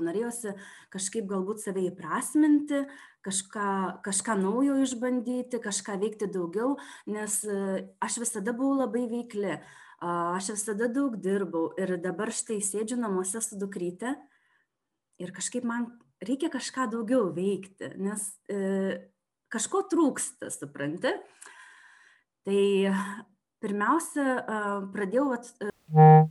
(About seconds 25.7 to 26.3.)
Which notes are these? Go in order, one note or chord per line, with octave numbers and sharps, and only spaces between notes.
D#3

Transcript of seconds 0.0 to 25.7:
Norėjosi kažkaip galbūt save įprasminti, kažką, kažką naujo išbandyti, kažką veikti daugiau, nes e, aš visada buvau labai veikli, aš visada daug dirbau ir dabar štai sėdžiu namuose su dukryte ir kažkaip man reikia kažką daugiau veikti, nes e, kažko trūksta, supranti. Tai pirmiausia, pradėjau vat,